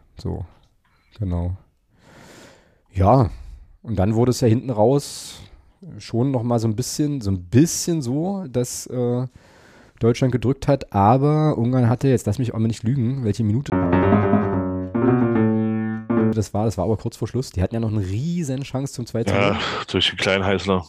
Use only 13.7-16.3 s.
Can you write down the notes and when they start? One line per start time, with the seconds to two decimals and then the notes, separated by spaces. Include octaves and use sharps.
13.72 F#2
13.82 F2
13.93 F#2
14.03 G2
14.12 G#2
14.23 G2
14.33 G#2
14.43 G2
14.53 F#2
14.95 A#2
15.02 C3
15.07 B2
15.21 A#2
15.35 A2
16.10 A#2
16.17 A2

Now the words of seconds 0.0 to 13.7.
So, genau. Ja, Und dann wurde es ja hinten raus schon noch mal so ein bisschen, so ein bisschen so, dass äh, Deutschland gedrückt hat, aber Ungarn hatte, jetzt lass mich auch mal nicht lügen, welche Minute